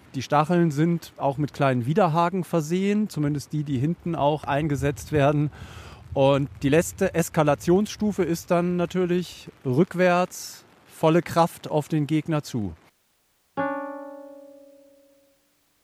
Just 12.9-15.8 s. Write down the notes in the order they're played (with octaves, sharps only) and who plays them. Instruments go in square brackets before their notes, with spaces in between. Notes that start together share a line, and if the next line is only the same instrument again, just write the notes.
[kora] C#4 D4